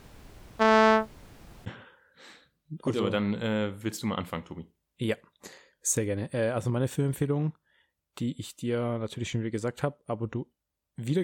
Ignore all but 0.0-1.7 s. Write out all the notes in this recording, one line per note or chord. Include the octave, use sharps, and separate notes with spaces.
A3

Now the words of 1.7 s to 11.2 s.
gut, also, aber dann äh, willst du mal anfangen, Tobi. Ja, sehr gerne. Äh, also meine Filmempfehlung, die ich dir natürlich schon wieder gesagt habe, aber du wieder